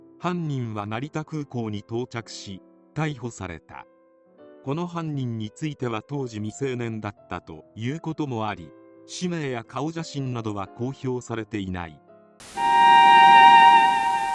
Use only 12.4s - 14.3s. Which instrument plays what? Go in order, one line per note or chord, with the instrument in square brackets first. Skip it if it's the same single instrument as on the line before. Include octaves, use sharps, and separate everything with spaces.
[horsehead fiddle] G5 A#5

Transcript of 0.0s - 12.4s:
犯人は成田空港に到着し逮捕された。この犯人については当時未成年だったということもあり氏名や顔写真などは公表されていない。